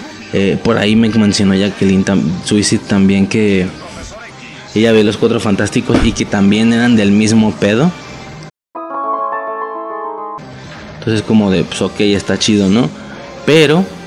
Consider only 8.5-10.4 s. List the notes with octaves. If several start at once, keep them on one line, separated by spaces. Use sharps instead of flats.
E4 D#6
C#4 C#6
A3
C6
C#4
A3 A5
A3
A3 C6
E4
G#3
D#4
G#3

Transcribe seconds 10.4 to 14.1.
Entonces como de, pues ok, está chido, ¿no? Pero,